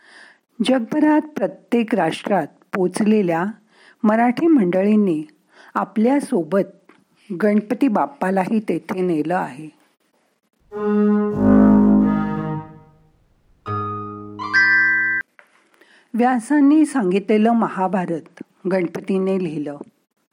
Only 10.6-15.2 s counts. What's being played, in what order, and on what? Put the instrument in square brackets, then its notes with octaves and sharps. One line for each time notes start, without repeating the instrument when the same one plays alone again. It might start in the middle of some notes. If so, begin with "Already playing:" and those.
[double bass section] G#3
G#1
D#3
[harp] G#2 D#6
B5 C6 D6
[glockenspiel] G6 A6 B6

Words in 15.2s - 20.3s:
व्यासांनी सांगितलेलं महाभारत गणपतीने लिहिलं.